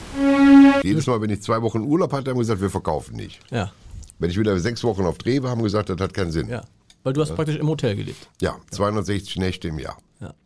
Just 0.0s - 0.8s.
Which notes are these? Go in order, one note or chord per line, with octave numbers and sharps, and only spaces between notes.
C#4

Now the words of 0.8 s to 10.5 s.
Jedes Mal, wenn ich zwei Wochen Urlaub hatte, haben wir gesagt, wir verkaufen nicht. Ja, Wenn ich wieder sechs Wochen auf Dreh war, haben wir gesagt, das hat keinen Sinn. ja. Weil du hast praktisch im Hotel gelebt. Ja, 260 Nächte im Jahr. Ja.